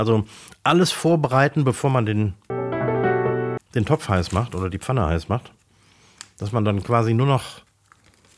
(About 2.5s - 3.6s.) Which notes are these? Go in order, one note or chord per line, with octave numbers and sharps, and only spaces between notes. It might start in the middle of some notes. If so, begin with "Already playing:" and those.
Already playing: B2 F#3 G4 A4
C#4
E4
B2
A4
G4
F#3 F#4
B2 A4